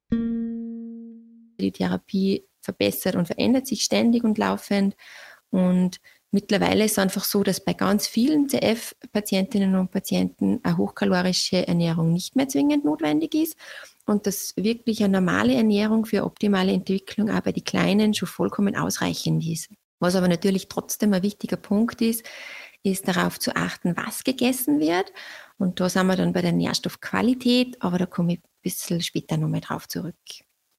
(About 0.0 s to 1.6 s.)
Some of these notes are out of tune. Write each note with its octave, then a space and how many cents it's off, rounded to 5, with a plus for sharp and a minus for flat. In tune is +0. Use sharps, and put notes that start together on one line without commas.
A#3 -20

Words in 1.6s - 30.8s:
Die Therapie verbessert und verändert sich ständig und laufend. Und mittlerweile ist es einfach so, dass bei ganz vielen CF-Patientinnen und Patienten eine hochkalorische Ernährung nicht mehr zwingend notwendig ist und dass wirklich eine normale Ernährung für optimale Entwicklung auch bei den Kleinen schon vollkommen ausreichend ist. Was aber natürlich trotzdem ein wichtiger Punkt ist, ist darauf zu achten, was gegessen wird. Und da sind wir dann bei der Nährstoffqualität, aber da komme ich ein bisschen später nochmal drauf zurück.